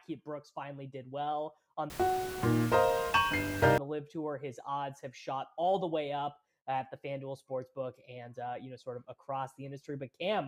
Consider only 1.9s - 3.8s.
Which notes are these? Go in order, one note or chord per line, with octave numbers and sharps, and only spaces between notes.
F#4
A#2 D#3
A#4 C5 D#5 F5 A#5
A#5 C#6 G6 D#7 E7 F#7
G1 C7
C2 D#4 A#4 D5 F5 G6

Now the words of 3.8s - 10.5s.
the LIV tour. His odds have shot all the way up at the FanDuel Sportsbook and uh, you know sort of across the industry. But Cam,